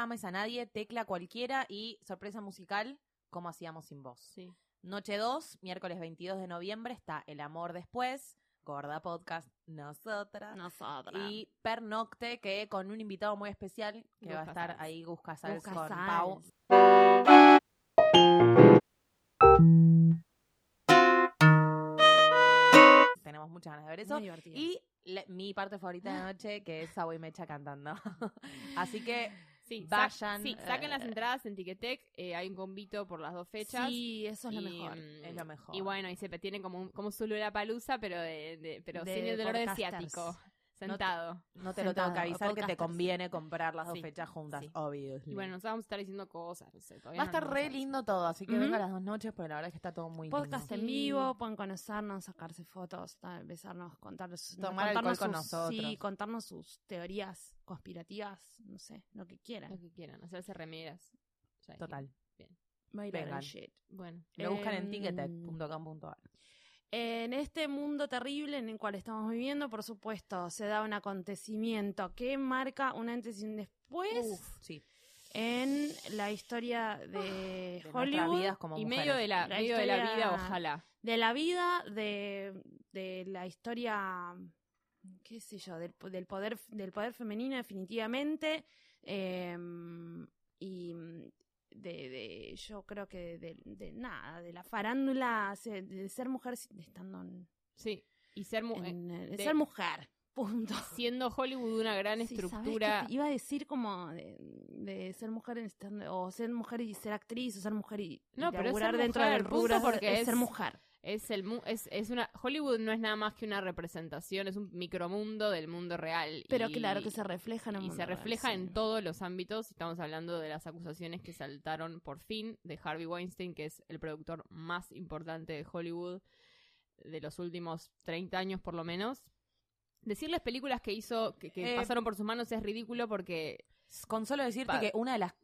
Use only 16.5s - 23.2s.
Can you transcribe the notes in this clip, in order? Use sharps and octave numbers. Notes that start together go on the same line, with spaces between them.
G3 B3 F#4
D4 F#4 E5 F#5 G#5
D#5
F3 G#5 F7 G7
A#2
B2 D3 E3 F3 G3 G#3
C2 G4 A#4 G5 E6
E3
C4 F4 F#4
D#3
D#5
B4
C4 D#4 C#5